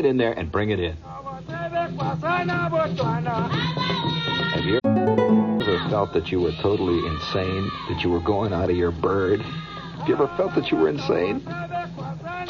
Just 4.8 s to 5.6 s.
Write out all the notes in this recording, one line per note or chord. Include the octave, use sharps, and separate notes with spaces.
A2 C#4
F#4
A2 A4
B4
E3 A3